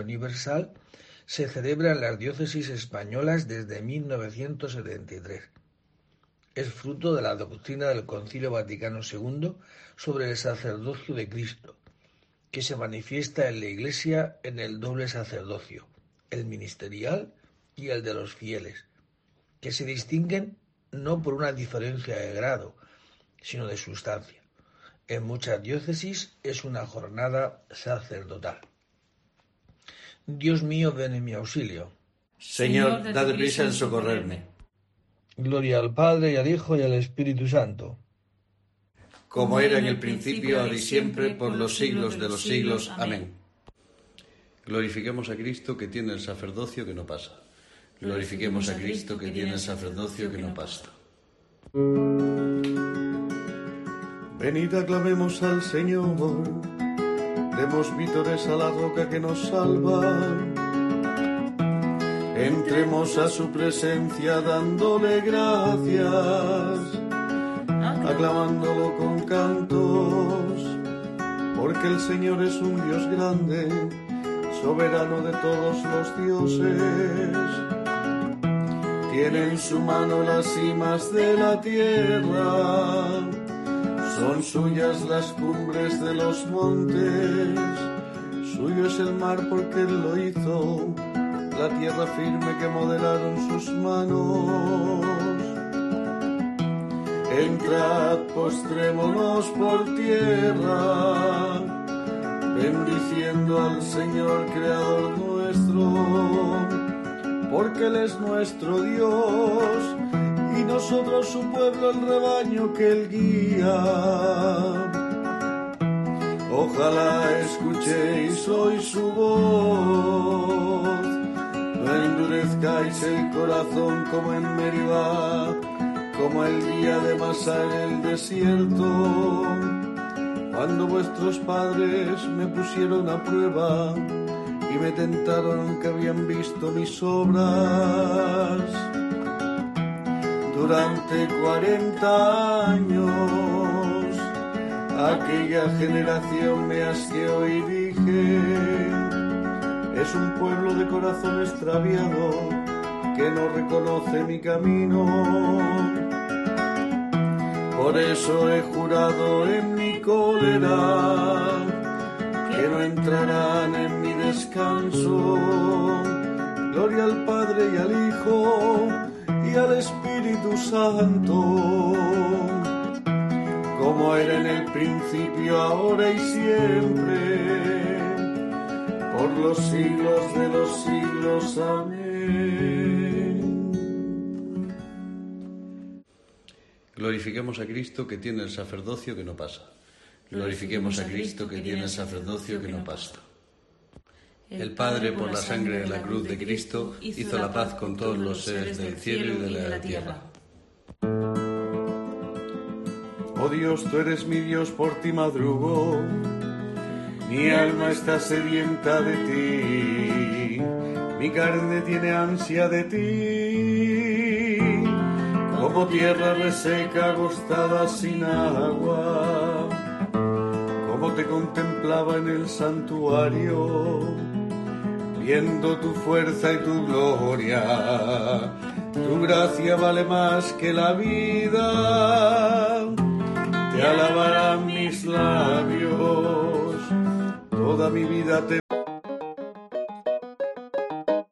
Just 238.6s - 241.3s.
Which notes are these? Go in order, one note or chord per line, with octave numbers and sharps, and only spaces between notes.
B3 G#4 B4 D#5
D#3
G#3 C#4
D#3
G#3 C#4
G#3
B3 F#4 B4 D#5
G#3
B3 F#4 B4 D#5
B3
G#4 C#5
B3
G#4 C#5
D#3
G#3 D#4 B4 D#5